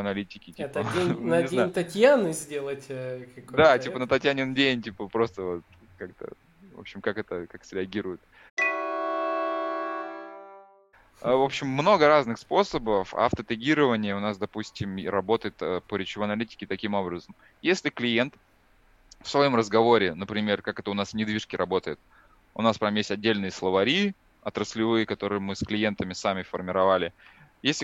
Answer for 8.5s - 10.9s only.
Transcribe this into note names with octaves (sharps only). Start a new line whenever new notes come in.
G3 E4 F#4 B6 D#7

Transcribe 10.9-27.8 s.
А, в общем, много разных способов. Автотегирование у нас, допустим, работает э, по речевой аналитике таким образом. Если клиент в своем разговоре, например, как это у нас в недвижке работает, у нас прям есть отдельные словари отраслевые, которые мы с клиентами сами формировали. Если